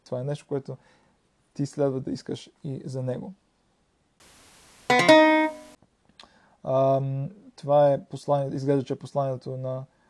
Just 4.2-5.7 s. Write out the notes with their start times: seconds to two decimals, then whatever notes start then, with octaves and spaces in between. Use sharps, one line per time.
4.90 B3
4.99 F3
5.09 D#4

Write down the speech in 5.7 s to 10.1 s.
Ам, това е послание, изглежда, че е посланието на